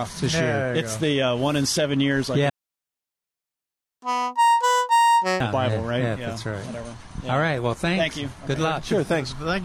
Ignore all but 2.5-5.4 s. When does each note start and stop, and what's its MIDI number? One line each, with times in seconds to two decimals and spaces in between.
4.05 4.27 59
4.37 4.55 82
4.62 4.81 71
4.90 5.18 82
5.24 5.37 54